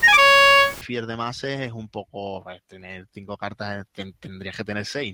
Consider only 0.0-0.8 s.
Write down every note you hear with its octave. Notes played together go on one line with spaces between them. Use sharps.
A#5
G#5
D6
C#5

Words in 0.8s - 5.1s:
Fier de Mases es un poco, pues, tener cinco cartas, ten- tendrías que tener seis,